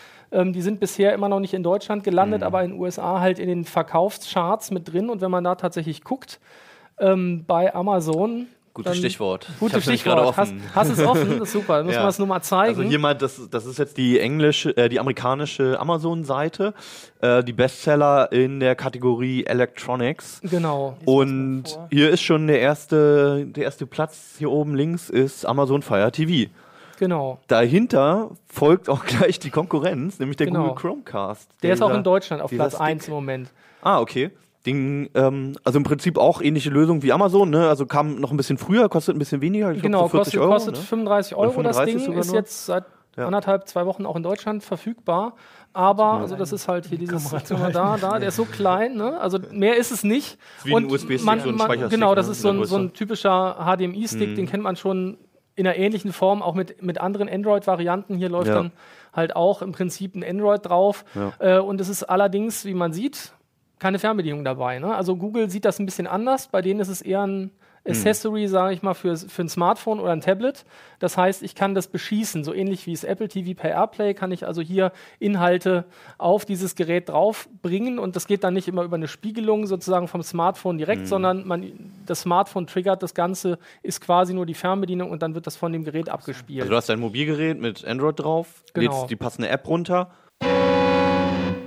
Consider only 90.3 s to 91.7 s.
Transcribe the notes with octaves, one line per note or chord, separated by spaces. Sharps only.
F#2 C4 C#4 B4